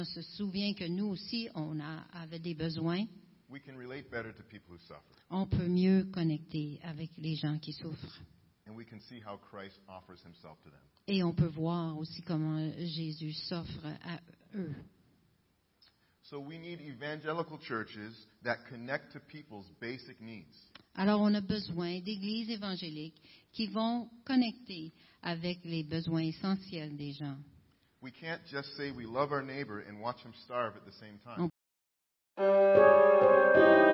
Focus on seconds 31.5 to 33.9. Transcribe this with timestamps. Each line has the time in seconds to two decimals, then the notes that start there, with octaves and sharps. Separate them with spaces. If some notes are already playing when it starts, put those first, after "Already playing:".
32.39 G3
32.75 G#4 C#5
33.22 C5 C#5
33.55 D#4 E4 G4 D#5